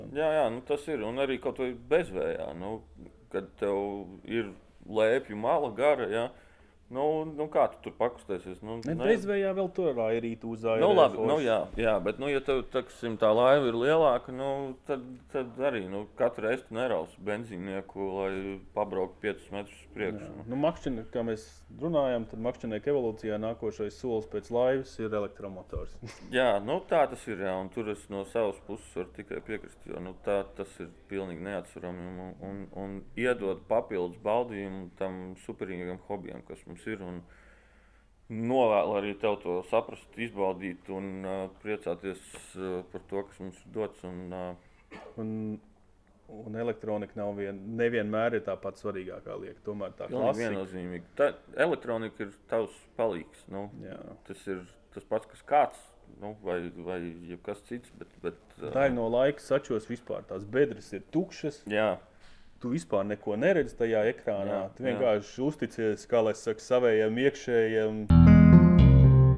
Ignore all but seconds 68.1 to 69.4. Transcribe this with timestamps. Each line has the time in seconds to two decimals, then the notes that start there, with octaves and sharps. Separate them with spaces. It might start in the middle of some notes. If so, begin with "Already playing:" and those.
Already playing: E1 E2
68.27 G#3
68.53 F3
68.78 C2
69.04 C3